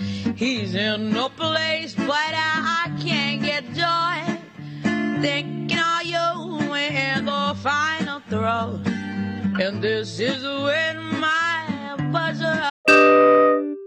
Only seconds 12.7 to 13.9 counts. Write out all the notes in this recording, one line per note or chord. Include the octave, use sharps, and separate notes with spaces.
D4 G4 B4 D#5 G6 E7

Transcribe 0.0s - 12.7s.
He's in no place, but I, can't get joy. Thinking of you in the final throw. And this is when my buzzer